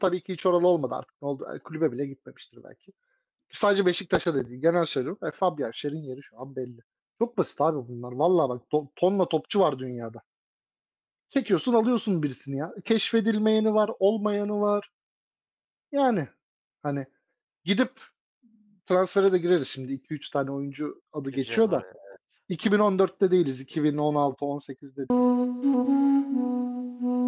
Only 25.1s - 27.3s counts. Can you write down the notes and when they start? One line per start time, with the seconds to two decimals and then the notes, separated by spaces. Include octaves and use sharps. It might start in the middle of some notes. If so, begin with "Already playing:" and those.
Already playing: B3
25.63 C#4
25.74 B3
25.86 C#4
26.31 B3
26.99 B3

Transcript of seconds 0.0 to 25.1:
Tabii ki hiç oralı olmadı artık. Ne oldu? Yani kulübe bile gitmemiştir belki. Sadece Beşiktaş'a değil. Genel söylüyorum. E, Fabian Şer'in yeri şu an belli. Çok basit abi bunlar. Vallahi bak to- tonla topçu var dünyada. Çekiyorsun alıyorsun birisini ya. Keşfedilmeyeni var, olmayanı var. Yani hani gidip transfere de gireriz şimdi. 2-3 tane oyuncu adı geçiyor da. Oraya. 2014'te değiliz. 2016 18'de